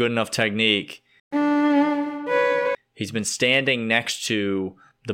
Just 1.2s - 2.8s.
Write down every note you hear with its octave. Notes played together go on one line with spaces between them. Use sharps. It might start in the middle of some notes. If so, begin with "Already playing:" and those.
D4
B4 C#5